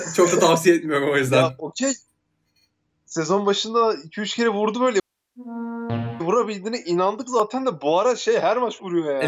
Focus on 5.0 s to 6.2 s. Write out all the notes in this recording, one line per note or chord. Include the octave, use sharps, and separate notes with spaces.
B3
A#3
A#2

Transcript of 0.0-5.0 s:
çok da tavsiye etmiyorum o yüzden. Ya okey. Sezon başında 2-3 kere vurdu böyle.